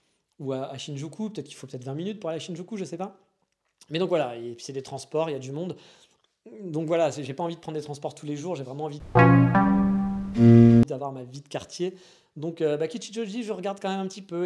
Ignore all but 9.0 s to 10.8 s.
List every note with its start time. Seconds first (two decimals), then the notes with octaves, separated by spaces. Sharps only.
9.15 B2 F3 C#4
9.55 G3
10.37 A#2